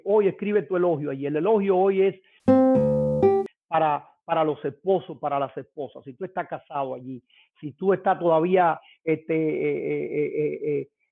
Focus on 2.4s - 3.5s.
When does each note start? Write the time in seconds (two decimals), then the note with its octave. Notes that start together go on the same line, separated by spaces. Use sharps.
2.48 C4
2.75 D2
3.23 G4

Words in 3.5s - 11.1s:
para, para los esposos, para las esposas. Si tú estás casado allí, si tú estás todavía este, eh, eh, eh,